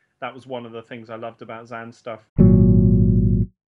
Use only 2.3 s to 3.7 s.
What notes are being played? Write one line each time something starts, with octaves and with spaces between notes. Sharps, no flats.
G#1 A#2 F#3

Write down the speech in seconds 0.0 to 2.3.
that was one of the things I loved about Zahn's stuff